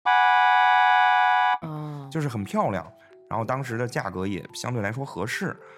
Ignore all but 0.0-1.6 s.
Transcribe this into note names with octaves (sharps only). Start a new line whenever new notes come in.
F#5 G#5 B5 D6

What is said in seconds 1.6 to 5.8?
哦就是很漂亮，然后当时的价格也相对来说合适，